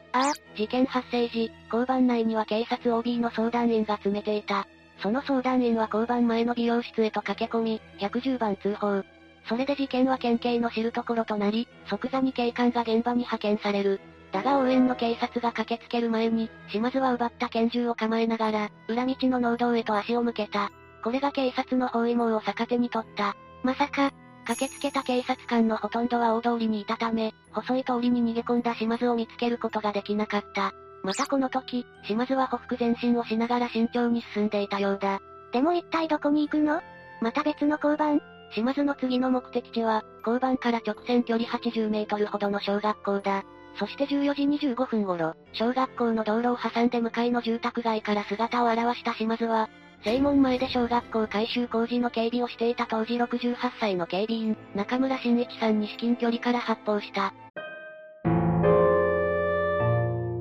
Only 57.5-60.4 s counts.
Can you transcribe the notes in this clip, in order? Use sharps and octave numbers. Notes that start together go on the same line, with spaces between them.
D#5 G6
A1 F2
G#4 A4 C5 D5
A#2 A5